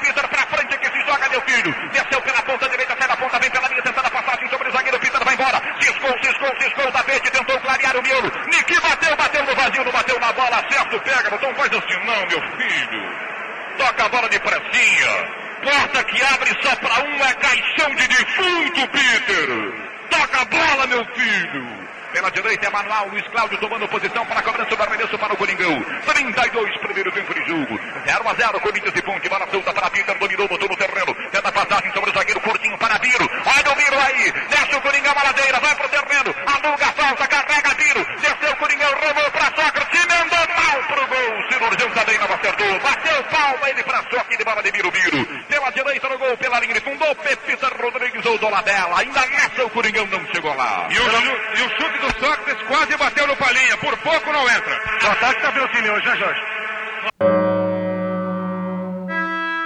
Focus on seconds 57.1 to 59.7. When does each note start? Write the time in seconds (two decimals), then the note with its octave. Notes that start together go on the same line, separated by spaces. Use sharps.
57.21 G#2 F#3 C#5
59.09 E4